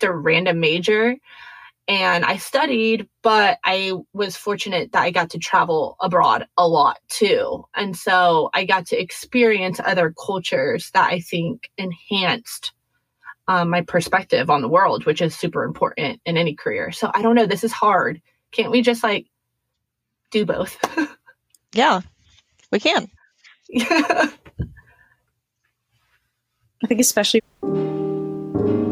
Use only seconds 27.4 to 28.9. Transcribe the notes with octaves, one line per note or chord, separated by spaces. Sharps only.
D#3 G3 C#4 G4
G#2 G3 A#3 C#4